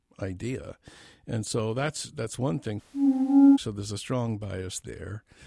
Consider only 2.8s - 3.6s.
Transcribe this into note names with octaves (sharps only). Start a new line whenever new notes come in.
C#4
C4
C#4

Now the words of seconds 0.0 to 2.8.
idea. And so that's that's one thing.